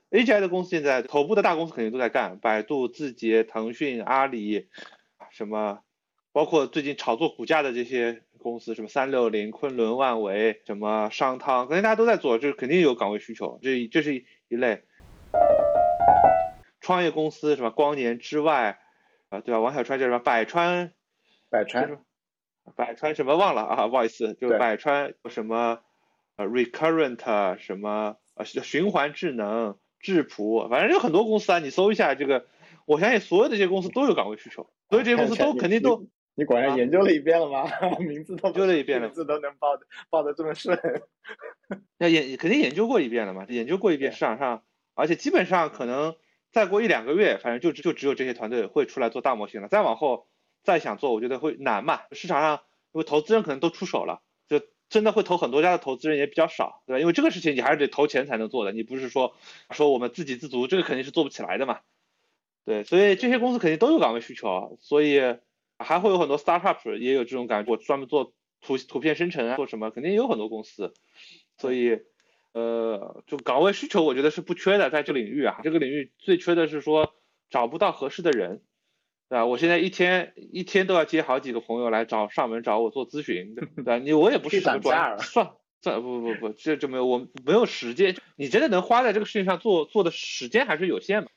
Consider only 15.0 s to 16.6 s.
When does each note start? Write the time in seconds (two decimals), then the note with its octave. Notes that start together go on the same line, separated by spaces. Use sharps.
15.34 D#5 F5
15.41 D5 E5
15.49 C#5 D#5
15.59 D5 E5
15.75 D#5 F5
16.00 F5 G5
16.08 F#5 G#5
16.16 F5 G5
16.24 E5 F#5